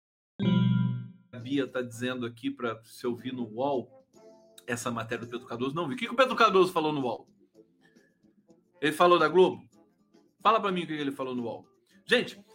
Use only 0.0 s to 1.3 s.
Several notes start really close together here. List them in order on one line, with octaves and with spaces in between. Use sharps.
G3 B2 F3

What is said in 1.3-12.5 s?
Bia está dizendo aqui para se ouvir no UOL essa matéria do Pedro Cardoso. Não vi. O que, que o Pedro Cardoso falou no UOL? Ele falou da Globo? Fala para mim o que ele falou no UOL. Gente,